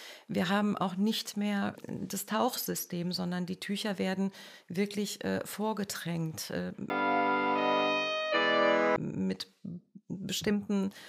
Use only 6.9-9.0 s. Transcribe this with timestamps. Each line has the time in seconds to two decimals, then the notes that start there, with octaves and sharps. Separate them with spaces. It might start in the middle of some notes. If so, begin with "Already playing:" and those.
Already playing: D3 G3 B3 F5
7.53 D#5
8.32 E3 G#3 B3 D5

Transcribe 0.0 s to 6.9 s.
wir haben auch nicht mehr das Tauchsystem, sondern die Tücher werden wirklich äh, vorgetränkt äh,